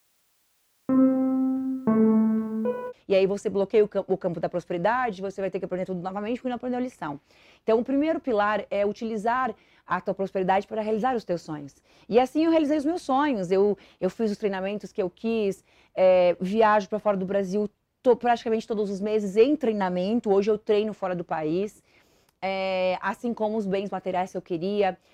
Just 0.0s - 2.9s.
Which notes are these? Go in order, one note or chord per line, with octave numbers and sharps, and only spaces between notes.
C4
A3
B4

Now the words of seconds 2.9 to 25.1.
E aí você bloqueia o campo, o campo da prosperidade, você vai ter que aprender tudo novamente porque não aprendeu a lição. Então o primeiro pilar é utilizar a tua prosperidade para realizar os teus sonhos. E assim eu realizei os meus sonhos. Eu, eu fiz os treinamentos que eu quis, é, viajo para fora do Brasil tô praticamente todos os meses em treinamento. Hoje eu treino fora do país. É, assim como os bens materiais que eu queria.